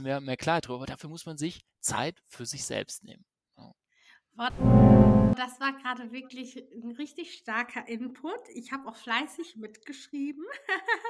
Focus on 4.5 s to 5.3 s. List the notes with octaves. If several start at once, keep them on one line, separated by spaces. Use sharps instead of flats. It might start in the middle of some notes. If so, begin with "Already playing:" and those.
G#1 B2 F#3 G#3 A3 C4